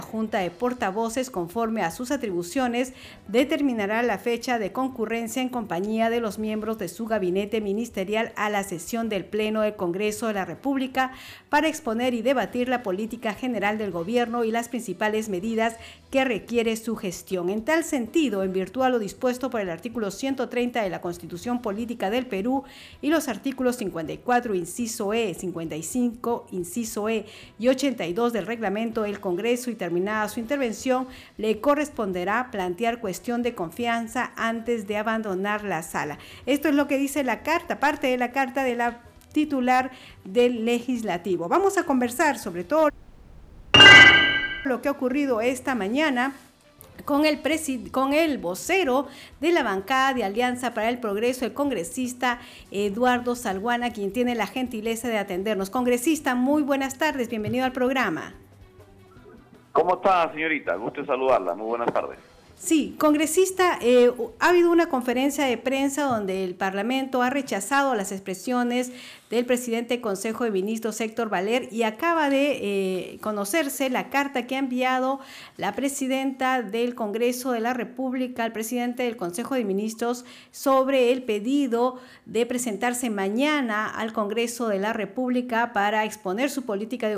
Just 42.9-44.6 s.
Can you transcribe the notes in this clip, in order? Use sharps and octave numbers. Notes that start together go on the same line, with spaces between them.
F7
G6
B6
C#7
F#7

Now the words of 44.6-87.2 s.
lo que ha ocurrido esta mañana con el, con el vocero de la bancada de Alianza para el Progreso, el congresista Eduardo Salguana, quien tiene la gentileza de atendernos. Congresista, muy buenas tardes, bienvenido al programa. ¿Cómo está, señorita? Gusto saludarla. Muy buenas tardes. Sí, congresista, eh, ha habido una conferencia de prensa donde el Parlamento ha rechazado las expresiones del presidente del Consejo de Ministros, Héctor Valer, y acaba de eh, conocerse la carta que ha enviado la presidenta del Congreso de la República al presidente del Consejo de Ministros sobre el pedido de presentarse mañana al Congreso de la República para exponer su política de